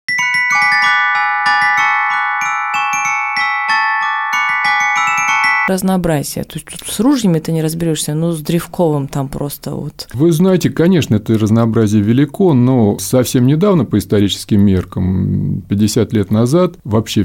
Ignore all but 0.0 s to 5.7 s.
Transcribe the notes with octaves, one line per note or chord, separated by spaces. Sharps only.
B6
B5 F#6 C#7
B6
G#5 D6 F#6 C#7
B6
A6
B5 D6 F#6 B6
G#5 B5 E6
G#5 B5 D6 F#6 A6
B6
A5 C#6 E6 C#7
B5 D6 F#6
B5 E6 D7
G#5 C#6 E6 E7
D7
A5 E6 C#7
G#5 C#6 E6 B6
A5 C#6 E6 A6
A5 D6 F#6
B5 D6 F#6 C#7
B6
G#5 D6 F#6 B6
C#7
B5 E6 D7
E7
D7
A5 C#6 F#6 C#7
B6